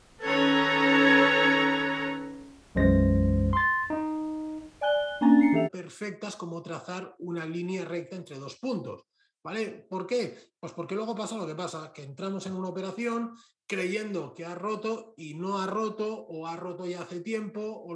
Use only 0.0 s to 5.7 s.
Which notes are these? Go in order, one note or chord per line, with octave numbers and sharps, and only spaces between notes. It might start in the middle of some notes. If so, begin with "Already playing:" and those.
D#3 C#4 A4 B4 C#5 A#5
B1 F#2 E3 G#3 C5 A#6
C6 A6
D#4
D5 G#5 F#6 G7
A#3 C#4 D4 G#5 A#5 A6
A#5 C7 C#7
E3 G4 A4 E5 F7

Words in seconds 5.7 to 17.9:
perfectas como trazar una línea recta entre dos puntos. ¿Vale? ¿Por qué? Pues porque luego pasa lo que pasa, que entramos en una operación creyendo que ha roto y no ha roto o ha roto ya hace tiempo o